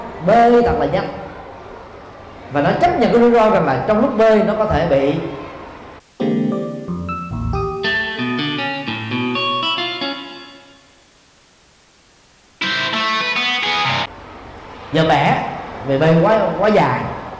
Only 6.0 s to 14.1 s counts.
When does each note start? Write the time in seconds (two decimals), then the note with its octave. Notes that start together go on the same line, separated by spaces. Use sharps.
6.20 D3 E3 G#3 A#3 C4 G4
6.52 D5
6.88 F2
7.09 E6
7.31 A1 D#2
7.53 G4 D#6
7.84 A3
8.19 B2
8.39 D3
8.58 C#4
8.88 A2
9.11 B2
9.35 C#5
9.63 E4
9.78 F4
10.01 C#4
12.62 E4 C5
12.94 A3
13.21 B4
13.36 B3
13.63 B3 G#4
13.85 G2 C3